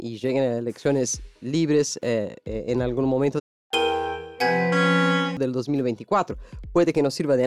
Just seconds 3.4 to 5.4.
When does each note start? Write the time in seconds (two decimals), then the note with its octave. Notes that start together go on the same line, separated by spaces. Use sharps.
3.73 E2 A#4 G5 D#7 G7
4.40 C3 F3 C4 B4 F#5 G#5 G#6
4.73 C#4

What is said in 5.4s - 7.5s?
del 2024. Puede que no sirva de